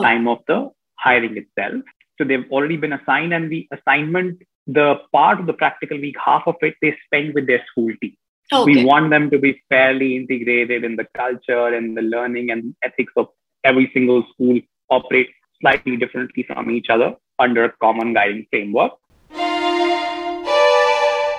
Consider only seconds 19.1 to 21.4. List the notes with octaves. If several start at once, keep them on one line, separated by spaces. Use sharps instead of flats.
D#4 F4 F5
B4 D5 G#5 A5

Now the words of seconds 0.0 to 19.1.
time of the hiring itself. So they've already been assigned, and the assignment the part of the practical week, half of it they spend with their school team. Okay. We want them to be fairly integrated in the culture and the learning and ethics of every single school operate slightly differently from each other under a common guiding framework.